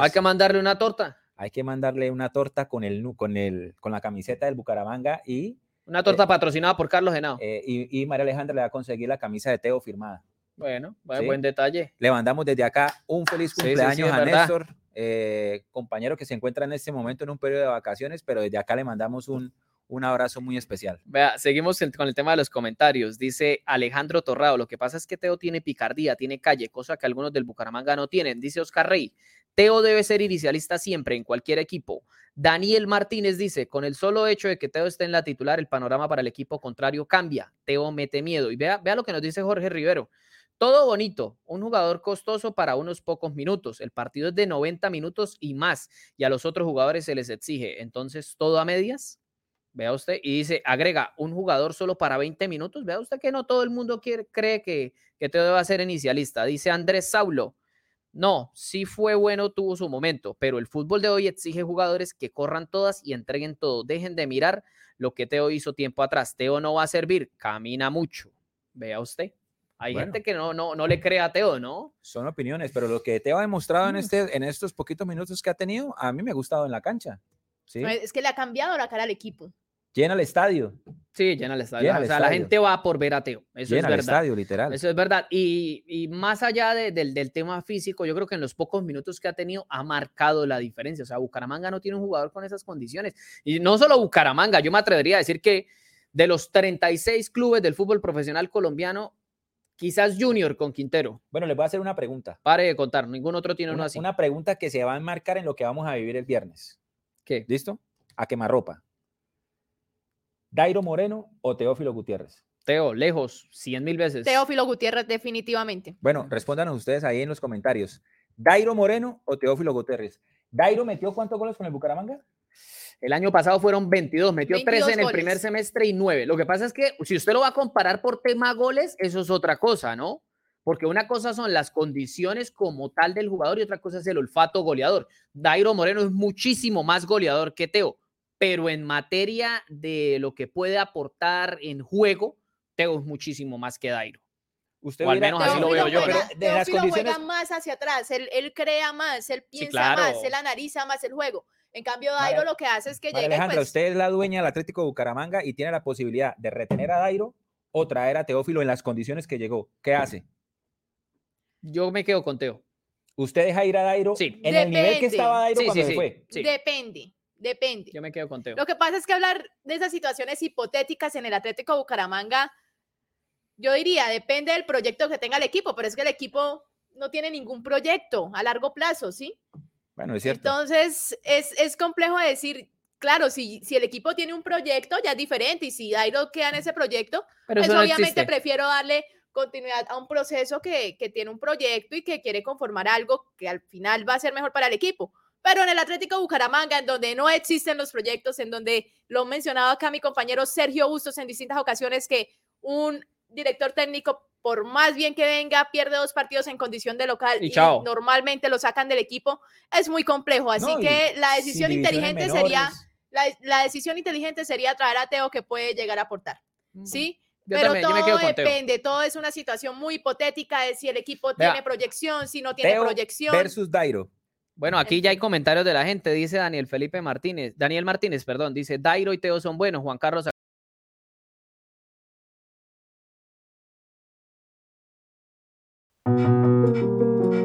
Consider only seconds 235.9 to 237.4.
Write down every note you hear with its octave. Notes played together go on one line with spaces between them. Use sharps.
B2
B2
B2
A#3
G3
A#3
F#3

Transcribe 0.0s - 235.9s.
Hay que mandarle una torta. Hay que mandarle una torta con el con el con la camiseta del Bucaramanga y una torta eh, patrocinada por Carlos Genao. Eh, y, María Alejandra le va a conseguir la camisa de Teo firmada. Bueno, buen detalle. Le mandamos desde acá un feliz cumpleaños a Néstor, eh, compañero que se encuentra en este momento en un periodo de vacaciones, pero desde acá le mandamos un, un abrazo muy especial. Vea, seguimos con el tema de los comentarios. Dice Alejandro Torrado, lo que pasa es que Teo tiene picardía, tiene calle, cosa que algunos del Bucaramanga no tienen. Dice Oscar Rey, Teo debe ser inicialista siempre en cualquier equipo. Daniel Martínez dice, con el solo hecho de que Teo esté en la titular, el panorama para el equipo contrario cambia. Teo mete miedo. Y vea, vea lo que nos dice Jorge Rivero. Todo bonito, un jugador costoso para unos pocos minutos. El partido es de 90 minutos y más, y a los otros jugadores se les exige. Entonces, ¿todo a medias? Vea usted, y dice, agrega un jugador solo para 20 minutos. Vea usted que no todo el mundo quiere, cree que, que Teo debe ser inicialista. Dice Andrés Saulo, no, sí fue bueno, tuvo su momento, pero el fútbol de hoy exige jugadores que corran todas y entreguen todo. Dejen de mirar lo que Teo hizo tiempo atrás. Teo no va a servir, camina mucho. Vea usted. Hay gente que no, no, no le cree a Teo, ¿no? Son opiniones, pero lo que Teo ha demostrado en, mm. este, en estos poquitos minutos que ha tenido, a mí me ha gustado en la cancha. ¿sí? Es que le ha cambiado la cara al equipo. Llena el estadio. Sí, llena el estadio. o sea, la gente va por ver a Teo. Eso llena es verdad. el estadio, literal. Eso es verdad. Y, y más allá del, del, tema físico, yo creo que en los pocos minutos que ha tenido ha marcado la diferencia. O sea, Bucaramanga no tiene un jugador con esas condiciones. Y no solo Bucaramanga, yo me atrevería a decir que de los 36 clubes del fútbol profesional colombiano, quizás Junior con Quintero. Bueno, les voy a hacer una pregunta. Pare de contar, ningún otro tiene una, uno así. Una pregunta que se va a enmarcar en lo que vamos a vivir el viernes. ¿Qué? ¿Listo? A quemarropa. ¿Dairo Moreno o Teófilo Gutiérrez? Teo, lejos, cien mil veces. Teófilo Gutiérrez, definitivamente. Bueno, respóndanos ustedes ahí en los comentarios. ¿Dairo Moreno o Teófilo Gutiérrez? ¿Dairo metió cuántos goles con el Bucaramanga? El año pasado fueron 22, metió 13 en el primer semestre y 9. Lo que pasa es que si usted lo va a comparar por tema goles, eso es otra cosa, ¿no? Porque una cosa son las condiciones como tal del jugador y otra cosa es el olfato goleador. Dairo Moreno es muchísimo más goleador que Teo pero en materia de lo que puede aportar en juego, Teo es muchísimo más que Dairo. Usted o al menos así lo veo yo. Pero de las condiciones... juega más hacia atrás, él, crea más, él piensa más, él analiza más el juego. En cambio, Dairo lo que hace es que llega. Alejandra, pues usted es la dueña del Atlético de Bucaramanga y tiene la posibilidad de retener a Dairo o traer a Teófilo en las condiciones que llegó. ¿Qué hace? Yo me quedo con Teo. ¿Usted deja ir a Dairo sí. en el nivel que estaba Dairo cuando se fue? Depende. Depende. Yo me quedo con Lo que pasa es que hablar de esas situaciones hipotéticas en el Atlético Bucaramanga, yo diría, depende del proyecto que tenga el equipo, pero es que el equipo no tiene ningún proyecto a largo plazo, ¿sí? Bueno, es cierto. Entonces, es, es complejo decir, claro, si, si el equipo tiene un proyecto, ya es diferente, y si Dairo queda en ese proyecto, pero pues obviamente prefiero darle continuidad a un proceso que, que tiene un proyecto y que quiere conformar algo que al final va a ser mejor para el equipo. Pero en el Atlético Bucaramanga, en donde no existen los proyectos, en donde lo mencionaba acá mi compañero Sergio Bustos en distintas ocasiones, que un director técnico, por más bien que venga, pierde dos partidos en condición de local y, normalmente lo sacan del equipo, es muy complejo. Así que la decisión inteligente sería, la, decisión inteligente sería traer a Teo que puede llegar a aportar. ¿Sí? Pero todo depende, todo es una situación muy hipotética de si el equipo tiene proyección, si no tiene proyección. Versus Dairo. Bueno, aquí ya hay comentarios de la gente, dice Daniel Felipe Martínez, Daniel Martínez, perdón, dice Dairo y Teo son buenos, Juan Carlos